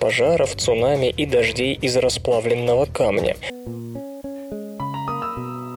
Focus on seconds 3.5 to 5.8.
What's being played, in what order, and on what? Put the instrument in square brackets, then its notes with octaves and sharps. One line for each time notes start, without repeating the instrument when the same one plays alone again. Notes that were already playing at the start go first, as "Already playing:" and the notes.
Already playing: [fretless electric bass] B3
A#2
C#4
C#4
G#3
[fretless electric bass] C#3 [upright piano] B5
[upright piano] A#5
[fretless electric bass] A#3 [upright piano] D#6
[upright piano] E6
[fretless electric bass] B2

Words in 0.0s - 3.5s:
пожаров, цунами и дождей из расплавленного камня.